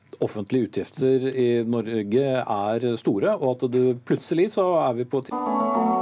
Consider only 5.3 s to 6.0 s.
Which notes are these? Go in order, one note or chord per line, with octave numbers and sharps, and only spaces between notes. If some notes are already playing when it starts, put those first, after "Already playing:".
B3 D4
A3 C#4
A3 C#4
F#3 A3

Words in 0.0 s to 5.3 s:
offentlige utgifter i Norge er store, og at du plutselig så er vi på et